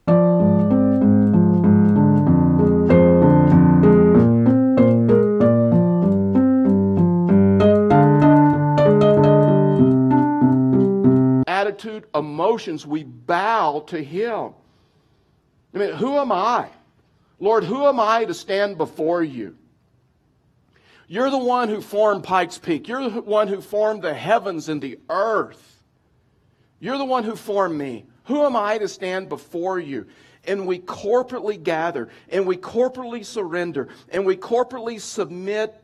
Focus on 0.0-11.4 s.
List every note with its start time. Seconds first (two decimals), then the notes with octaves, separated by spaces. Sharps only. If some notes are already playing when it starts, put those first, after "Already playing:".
0.07 F3 D5
0.40 G#2
0.70 C4
1.01 G#2
1.33 F3
1.64 G#2
1.96 D3
2.27 F2
2.59 G#3
2.89 F2 C5
3.22 D3
3.52 F2
3.83 G#3
4.14 A#2
4.46 C4
4.77 A#2 C5
5.08 G#3 A#4
5.40 A#2 D5
5.71 F3
6.02 G2
6.35 C4
6.65 G2
6.97 F3
7.29 G2
7.60 G#3 D#5
7.90 D3 F5
8.22 D4 D#5
8.53 D3
8.78 D5
8.85 G#3
9.01 D#5
9.17 D3
9.23 D#5
9.48 G3
9.79 C3
10.11 D4
10.41 C3
10.73 G3
11.04 C3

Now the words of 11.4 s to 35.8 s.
attitude, emotions, we bow to Him. I mean, who am I? Lord, who am I to stand before you? You're the one who formed Pikes Peak. You're the one who formed the heavens and the earth. You're the one who formed me. Who am I to stand before you? And we corporately gather and we corporately surrender and we corporately submit